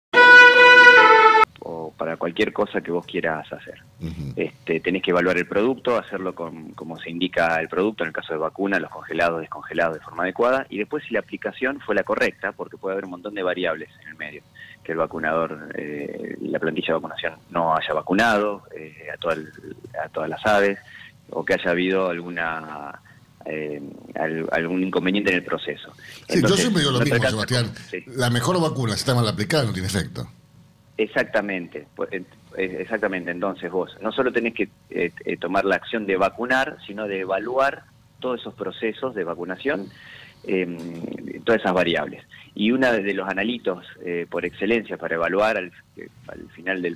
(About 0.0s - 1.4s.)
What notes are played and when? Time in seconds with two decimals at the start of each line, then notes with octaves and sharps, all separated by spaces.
0.14 B4
0.56 B4
0.97 A4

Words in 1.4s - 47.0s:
o para cualquier cosa que vos quieras hacer. Este, tenés que evaluar el producto, hacerlo con, como se indica el producto, en el caso de vacuna, los congelados, descongelados de forma adecuada, y después si la aplicación fue la correcta, porque puede haber un montón de variables en el medio, que el vacunador, eh, la plantilla de vacunación no haya vacunado eh, a, toda el- a todas las aves, o que haya habido alguna eh, al- algún inconveniente en el proceso. Sí, yo siempre digo lo mismo, Sebastián. sí. La mejor vacuna, si está mal aplicada, no tiene efecto. Exactamente, pues, eh, exactamente. Entonces vos no solo tenés que eh, eh, tomar la acción de vacunar, sino de evaluar todos esos procesos de vacunación, eh, todas esas variables. Y uno de los analitos eh, por excelencia para evaluar al, eh, al final del